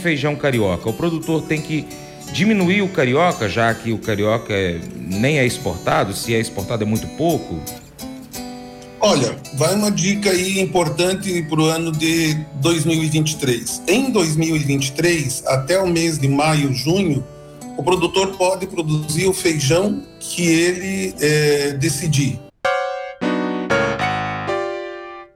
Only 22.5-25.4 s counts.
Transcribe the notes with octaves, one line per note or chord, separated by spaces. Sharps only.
C5 C#5 F#5 D6 F6 G6
F#3 B3 D4 D#4 F#4
C#2 A2 A#4 C#5 F6
G#1 F#5 C#7
F4 G4 D5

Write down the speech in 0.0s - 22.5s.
feijão carioca? O produtor tem que diminuir o carioca, já que o carioca é, nem é exportado, se é exportado é muito pouco? Olha, vai uma dica aí importante para o ano de 2023. Em 2023, até o mês de maio, junho, o produtor pode produzir o feijão que ele é, decidir.